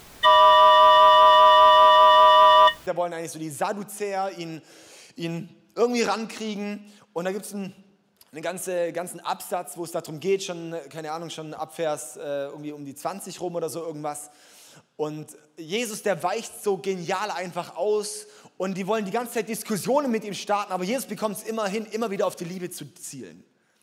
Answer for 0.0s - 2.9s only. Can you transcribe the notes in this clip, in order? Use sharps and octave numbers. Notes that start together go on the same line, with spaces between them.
D#5 B5 D6